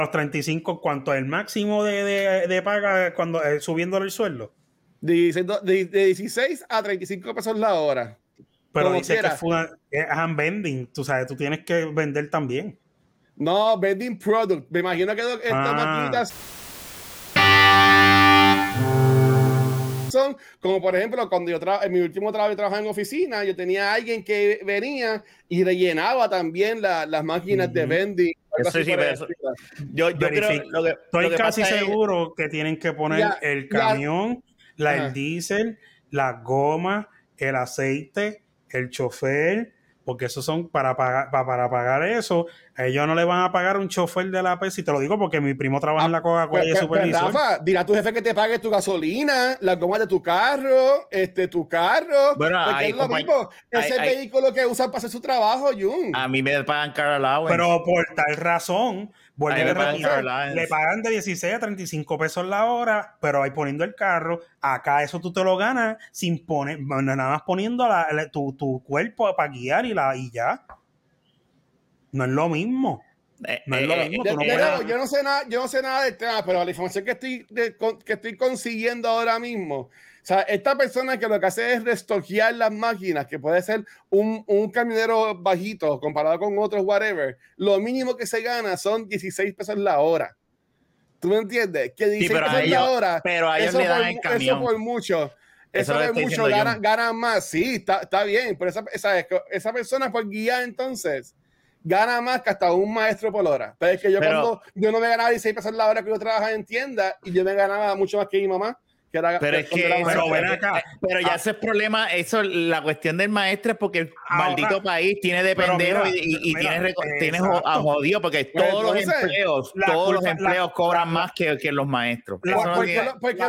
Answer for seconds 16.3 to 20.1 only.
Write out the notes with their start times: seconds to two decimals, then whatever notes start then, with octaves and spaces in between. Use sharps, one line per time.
17.36 D4 G4
18.71 A2 C3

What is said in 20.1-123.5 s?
son, como por ejemplo, cuando yo en mi último trabajo yo trabajaba en oficina, yo tenía a alguien que venía y rellenaba también la- las máquinas de vending. Algo Eso así sí, por el pero eso- estilo. Yo, yo creo Verific- lo que, Estoy lo que casi es- seguro que tienen que poner Ya, el ya. camión, la, el diésel, la goma, el aceite, el chofer, porque esos son para pagar, pa- para pagar eso. a Ellos no le van a pagar un chofer de la Pepsi, te lo digo porque mi primo trabaja en la Coca-Cola y es Pues, pues, pues, supervisor. Rafa, dile a tu jefe que te pague tu gasolina, las gomas de tu carro, este, tu carro. Bueno, porque hay es lo mismo. Ese hay- vehículo que usan para hacer su trabajo, Jun. A mí me pagan car allowance. Pero por tal razón, vuelve Ahí a allowance. le pagan de 16 a 35 pesos la hora, pero ahí poniendo el carro, acá eso tú te lo ganas sin poner, nada más poniendo la- la- tu, tu cuerpo para guiar y, la, y ya. No es lo mismo. Eh, no es lo eh, mismo, De- tú no de puedes- nuevo, yo no sé nada, yo no sé nada del tema, pero la información que estoy, de- que estoy consiguiendo ahora mismo, sea, esta persona que lo que hace es restoquear las máquinas, que puede ser un, un camionero bajito comparado con otros, whatever, lo mínimo que se gana son 16 pesos la hora. ¿Tú me entiendes? Que 16 pero a pesos ellos- la hora, pero a ellos eso le dan por- el camión. Eso por mucho. Eso Eso estoy mucho ganan ganan más, sí, está, está bien, pero esa, esa, esa persona por guiar entonces gana más que hasta un maestro por hora. Pero es que yo Pero- cuando yo no me ganaba 16 pesos la hora que yo trabajaba en tienda y yo me ganaba mucho más que mi mamá, que era Pero es que, era Pero maestra. ven acá. pero ya Ah. ese es problema, eso, la cuestión del maestro es porque el Ahora- maldito país tiene de Pero pendejo mira, y, y- y mira, tiene, reco- tiene exacto. jo- a jodido porque Pues todos los empleos, todos los empleos la- cobran la- más que, que los maestros. la- Eso ¿Por, no por tiene- qué, lo- por qué la